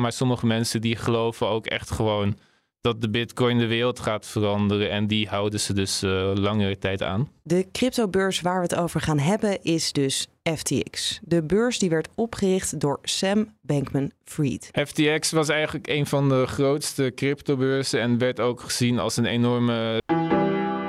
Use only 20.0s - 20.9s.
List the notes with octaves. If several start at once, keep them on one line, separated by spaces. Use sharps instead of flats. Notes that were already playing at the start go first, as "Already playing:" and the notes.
E3
E3 G3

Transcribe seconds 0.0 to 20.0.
Maar sommige mensen die geloven ook echt gewoon dat de bitcoin de wereld gaat veranderen. En die houden ze dus uh, langere tijd aan. De cryptobeurs waar we het over gaan hebben is dus FTX. De beurs die werd opgericht door Sam Bankman-Fried. FTX was eigenlijk een van de grootste cryptobeurzen en werd ook gezien als een enorme